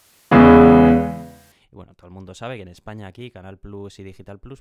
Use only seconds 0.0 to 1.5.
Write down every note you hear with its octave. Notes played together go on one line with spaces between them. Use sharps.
E2 C#3 G#3 B3